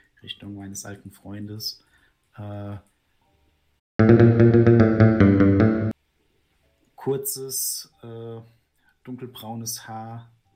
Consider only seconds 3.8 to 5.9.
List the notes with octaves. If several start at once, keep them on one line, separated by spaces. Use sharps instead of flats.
A2
A#2
A#2
A#2
A#2
A#2
A2
A2
G2
G2
A2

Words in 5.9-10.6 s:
kurzes, äh, dunkelbraunes Haar,